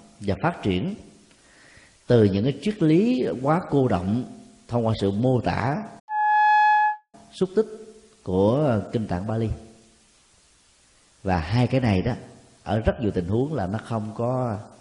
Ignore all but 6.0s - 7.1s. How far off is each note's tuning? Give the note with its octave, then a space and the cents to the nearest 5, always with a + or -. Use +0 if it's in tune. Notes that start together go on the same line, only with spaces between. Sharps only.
G#5 +35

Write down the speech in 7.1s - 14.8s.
xúc tích của kinh tạng Bali và hai cái này đó ở rất nhiều tình huống là nó không có